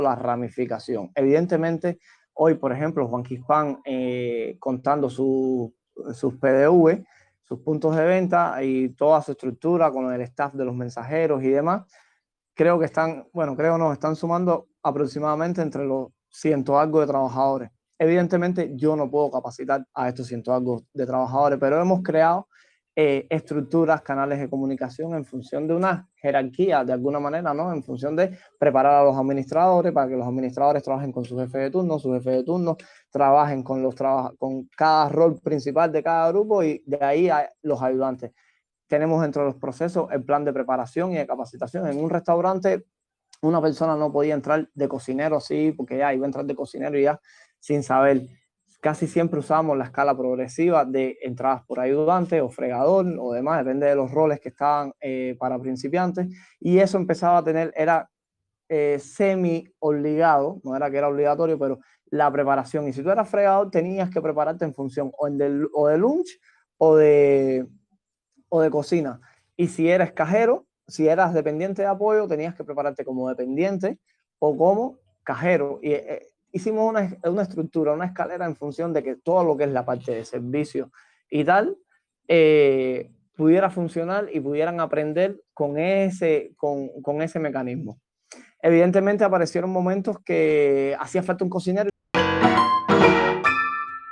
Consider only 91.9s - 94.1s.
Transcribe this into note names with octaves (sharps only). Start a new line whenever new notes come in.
F#1 B4 G#6 F#7
G2 A#2 E4 F#5
C6
G#2 E3 G3 A#3 E4
D#2 F#3 E4 A#4 D7
D6 E6 A6 D7 D#7